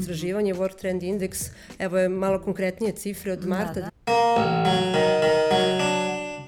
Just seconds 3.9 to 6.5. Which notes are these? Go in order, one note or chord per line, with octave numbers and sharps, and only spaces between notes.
A#3
A1
F#3
D#3
D#3
F#3
D4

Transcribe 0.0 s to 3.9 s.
istraživanje, Work Trend Index, evo je malo konkretnije cifre, od da, marta da, da.